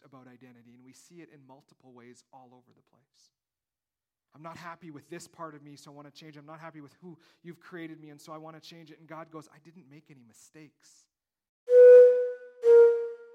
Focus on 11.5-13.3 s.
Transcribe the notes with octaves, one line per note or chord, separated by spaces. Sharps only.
B4
A#4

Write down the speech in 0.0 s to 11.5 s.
about identity, and we see it in multiple ways all over the place. I'm not happy with this part of me, so I want to change. I'm not happy with who you've created me, and so I want to change it. And God goes, I didn't make any mistakes.